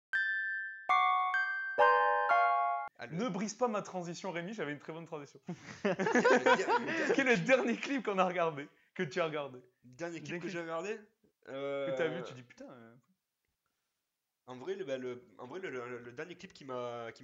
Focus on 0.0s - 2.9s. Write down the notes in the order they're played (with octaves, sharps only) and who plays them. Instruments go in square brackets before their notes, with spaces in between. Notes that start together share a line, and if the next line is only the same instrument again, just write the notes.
[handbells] G6 A6
F#5 C#6 D6 C7
G6
B4 D5 G#5 A#5 C6 G6
F5 G#5 C#6 F6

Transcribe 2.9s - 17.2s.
Ah, le- Ne brise pas ma transition, Rémi, j'avais une très bonne transition. Quel est le dernier clip qu'on a regardé Que tu as regardé? Dernier clip que j'ai regardé Que t'as vu, euh, tu dis putain. euh, En vrai, le, bah, le- en vrai, le, le- le dernier clip qui m'a qui